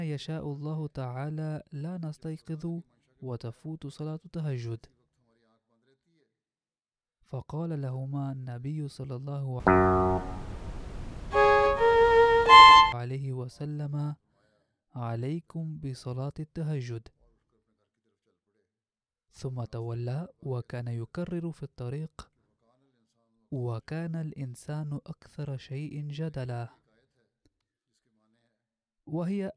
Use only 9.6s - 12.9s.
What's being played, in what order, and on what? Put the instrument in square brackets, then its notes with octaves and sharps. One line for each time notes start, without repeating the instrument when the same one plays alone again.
[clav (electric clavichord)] F#2
[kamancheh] G#4 C#5
A#4
A5 C6